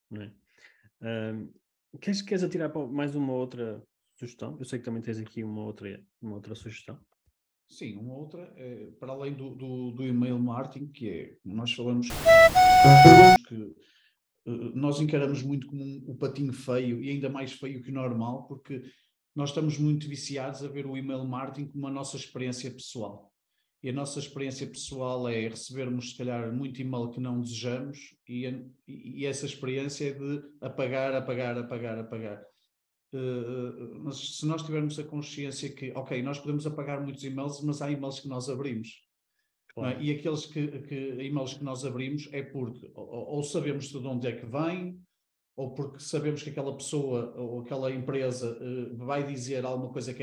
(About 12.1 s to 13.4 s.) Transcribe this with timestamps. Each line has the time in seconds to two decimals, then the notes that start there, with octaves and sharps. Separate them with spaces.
12.26 E5
12.55 F#5
12.84 C#3
13.04 B2 E3
13.17 F#3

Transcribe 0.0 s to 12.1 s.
Não é? Uh, queres, queres atirar mais uma outra sugestão? Eu sei que também tens aqui uma outra, uma outra sugestão. Sim, uma outra, é, para além do, do, do, email marketing, que é, nós falamos